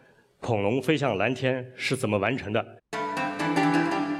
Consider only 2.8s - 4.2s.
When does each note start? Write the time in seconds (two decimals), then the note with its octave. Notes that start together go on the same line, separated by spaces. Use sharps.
2.93 G2 A3
3.17 G2 C4
3.39 E3 A3 D4
3.56 D4 G4
3.63 E3
3.74 C4 E4
3.86 G2
3.91 D4 G4